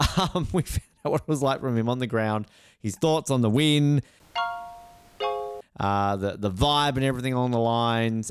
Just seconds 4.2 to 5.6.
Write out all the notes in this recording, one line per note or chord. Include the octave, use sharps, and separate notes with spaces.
F5 A#5 C#6 F6
G#4 C5 F5 G#5 C#6